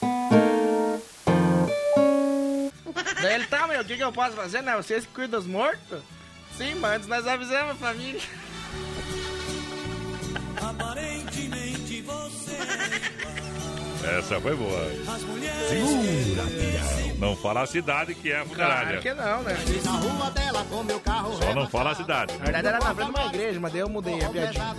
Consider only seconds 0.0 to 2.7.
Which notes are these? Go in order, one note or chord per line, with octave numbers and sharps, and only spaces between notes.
B3
A3 A#3 D#4 A#4
F2 D#3 F3
D5
C#4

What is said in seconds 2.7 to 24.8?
Daí ele, tá, meu, o que, que eu posso fazer, né? Vocês que cuidam dos mortos? Sim, mas nós avisamos a família. Aparentemente você Essa foi boa. as mulheres Segura. Não fala a cidade que é a funerária. Claro que não, né? Na rua dela com meu carro. Só não fala a cidade. Na verdade era na frente de uma igreja, mas daí eu mudei a piadinha.